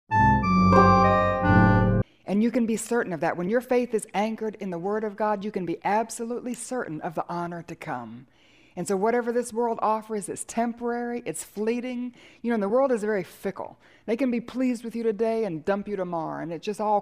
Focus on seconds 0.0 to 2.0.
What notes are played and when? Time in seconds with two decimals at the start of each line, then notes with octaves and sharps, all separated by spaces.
0.11 C2 G#2 A5
0.43 G1 F#2 D6
0.72 G4 C5
1.04 D#5
1.43 F#1 A2 D4